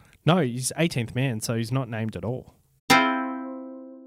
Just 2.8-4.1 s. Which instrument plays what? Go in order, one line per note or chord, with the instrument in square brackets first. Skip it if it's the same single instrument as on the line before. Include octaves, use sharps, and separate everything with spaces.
[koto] C4 E4 F4 C5